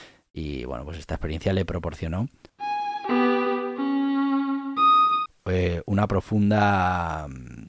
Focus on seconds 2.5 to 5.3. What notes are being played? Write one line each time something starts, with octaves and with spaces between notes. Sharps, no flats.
G#5
B3 G4
C#4
D#6